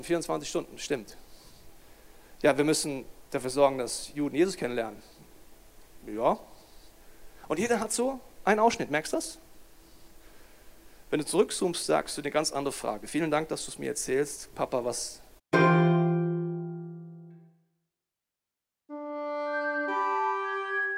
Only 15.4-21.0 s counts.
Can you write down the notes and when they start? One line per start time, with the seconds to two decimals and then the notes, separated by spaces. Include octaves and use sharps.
15.53 E3 F4 G4 C5
18.90 D4
19.48 G6
19.88 G4 A5 B5
20.44 G#6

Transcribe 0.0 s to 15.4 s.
24 Stunden, stimmt. Ja, wir müssen dafür sorgen, dass Juden Jesus kennenlernen. Ja. Und jeder hat so einen Ausschnitt, merkst du das? Wenn du zurückzoomst, sagst du eine ganz andere Frage. Vielen Dank, dass du es mir erzählst. Papa, was